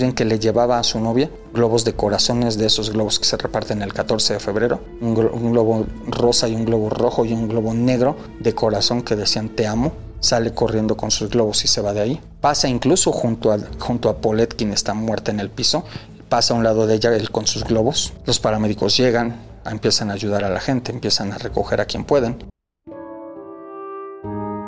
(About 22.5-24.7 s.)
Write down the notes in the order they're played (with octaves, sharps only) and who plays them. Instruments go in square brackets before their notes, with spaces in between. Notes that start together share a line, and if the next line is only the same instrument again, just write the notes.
[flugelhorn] D4 [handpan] E4 C#5
[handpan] E4 [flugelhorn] G4
[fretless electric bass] G#2 [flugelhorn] D#4 [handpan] G#4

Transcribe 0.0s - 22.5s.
bien que le llevaba a su novia, globos de corazones de esos globos que se reparten el 14 de febrero, un, globo rosa y un globo rojo y un globo negro de corazón que decían te amo, sale corriendo con sus globos y se va de ahí. Pasa incluso junto a, junto a Paulette, quien está muerta en el piso, pasa a un lado de ella él con sus globos. Los paramédicos llegan, empiezan a ayudar a la gente, empiezan a recoger a quien pueden.